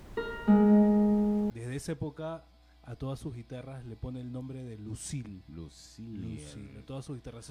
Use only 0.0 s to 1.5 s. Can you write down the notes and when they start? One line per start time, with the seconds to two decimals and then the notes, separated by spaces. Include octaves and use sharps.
0.17 A#4
0.47 G#3